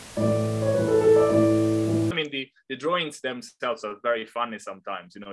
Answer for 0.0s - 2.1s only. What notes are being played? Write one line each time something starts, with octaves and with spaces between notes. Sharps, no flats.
A2 D5
E3
C#5
A2 E3 B4
A4
A4
D5
A2 E3 D5
A2 E3